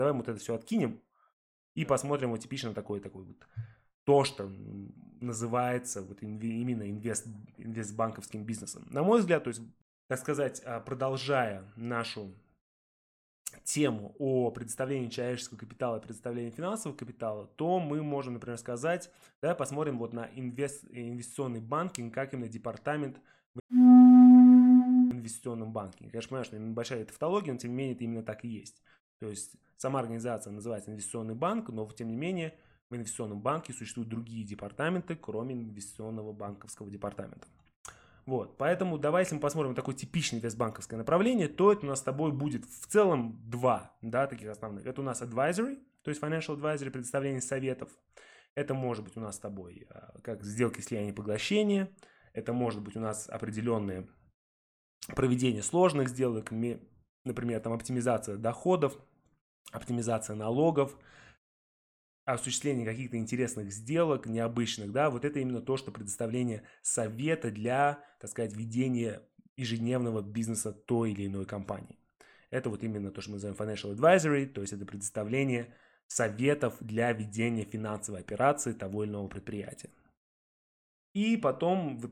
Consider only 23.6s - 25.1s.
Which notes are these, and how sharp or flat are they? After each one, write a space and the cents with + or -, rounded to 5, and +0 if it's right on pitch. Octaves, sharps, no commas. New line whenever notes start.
B3 +20